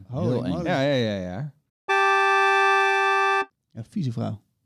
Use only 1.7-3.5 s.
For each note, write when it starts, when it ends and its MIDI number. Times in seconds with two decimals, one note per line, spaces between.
1.89 3.41 67
1.89 3.41 81
1.89 3.41 86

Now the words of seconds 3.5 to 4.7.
Ja, vieze vrouw.